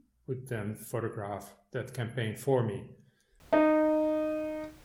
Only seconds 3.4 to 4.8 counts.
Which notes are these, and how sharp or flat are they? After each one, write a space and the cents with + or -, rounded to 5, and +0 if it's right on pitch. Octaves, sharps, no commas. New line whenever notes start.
D#4 -15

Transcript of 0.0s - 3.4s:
would then photograph that campaign for me.